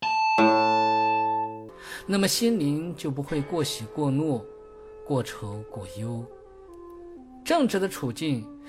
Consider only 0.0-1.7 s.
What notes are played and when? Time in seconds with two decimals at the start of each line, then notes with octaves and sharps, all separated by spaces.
0.03 A5
0.38 A2